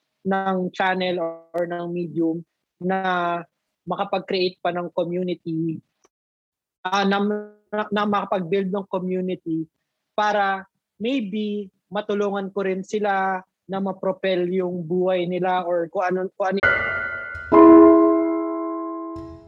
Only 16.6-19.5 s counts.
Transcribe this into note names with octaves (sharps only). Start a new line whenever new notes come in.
F6 F#6 B6 C7
E4 G#4 E5 C6